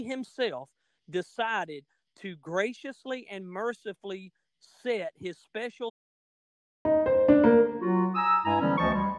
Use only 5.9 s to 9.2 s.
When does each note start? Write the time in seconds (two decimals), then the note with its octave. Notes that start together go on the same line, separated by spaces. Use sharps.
6.85 D#4
7.06 C5
7.28 D4
7.44 A#3
7.80 F#3 F4 F#4
8.15 G#5 A#5 D#6 E6
8.45 G2 G#3 E4 G#5 A#5
8.60 D3 E3 F3 G3 B3 C#4
8.78 D2 E3 F3 D#5 A5 C#6
8.94 G3 G#3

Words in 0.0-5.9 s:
himself decided to graciously and mercifully set his special